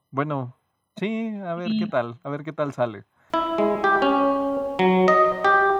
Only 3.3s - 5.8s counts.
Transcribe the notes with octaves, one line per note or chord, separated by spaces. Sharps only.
E4
G#3
G4
C#4
F#3
D#5
G4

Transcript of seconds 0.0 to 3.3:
Bueno, sí, a ver qué Sí. tal, a ver qué tal sale.